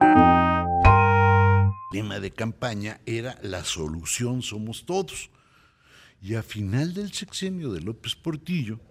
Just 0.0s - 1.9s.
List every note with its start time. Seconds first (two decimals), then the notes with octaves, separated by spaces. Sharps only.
0.01 F#3 D#4 G5
0.15 F2 D#4
0.85 G2 A#4 C6 D#7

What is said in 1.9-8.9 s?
lema de campaña era la solución somos todos. Y a final del sexenio de López Portillo,